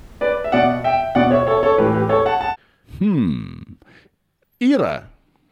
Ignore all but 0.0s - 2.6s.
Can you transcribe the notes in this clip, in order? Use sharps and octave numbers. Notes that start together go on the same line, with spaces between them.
B4 D5
E5
B2 D5 F#5
E5 G5
B2 D5 F#5
C#5 E5
A4 C#5
A4 C#5
A2 E3 G4 B4
G4 B4
A4 C#5
F#5 A5
F#5 A5